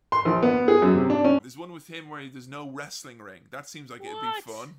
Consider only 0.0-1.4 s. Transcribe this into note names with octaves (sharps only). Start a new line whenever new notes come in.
C6
A#1
B3
G#4
F#2
C3
D4
C#4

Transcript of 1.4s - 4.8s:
There's one with him where there's no wrestling ring. That seems like it'd What? be fun.